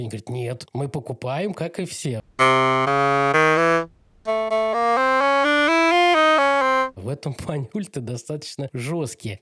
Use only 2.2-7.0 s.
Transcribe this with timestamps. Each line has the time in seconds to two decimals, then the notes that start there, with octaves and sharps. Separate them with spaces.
2.39 C3
2.87 C#3
3.33 D#3
3.57 E3
4.27 A3
4.50 A3
4.74 A#3
4.97 C4
5.21 C#4
5.44 D4
5.68 E4
5.92 F4
6.14 D#4
6.38 C#4
6.62 C4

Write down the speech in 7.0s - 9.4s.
В этом плане культы достаточно жесткие.